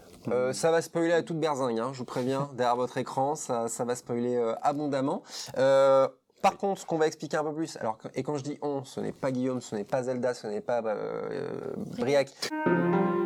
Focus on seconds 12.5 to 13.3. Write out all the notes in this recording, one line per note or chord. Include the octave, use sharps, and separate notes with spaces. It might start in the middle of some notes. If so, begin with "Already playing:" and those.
Already playing: D#4
F3
F4
G3